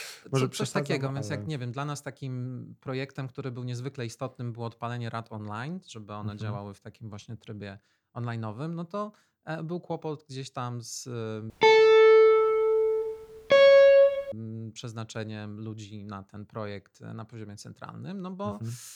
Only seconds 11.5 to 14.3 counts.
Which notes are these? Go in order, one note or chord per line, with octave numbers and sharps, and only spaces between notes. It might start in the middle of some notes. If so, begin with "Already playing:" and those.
A4
C#5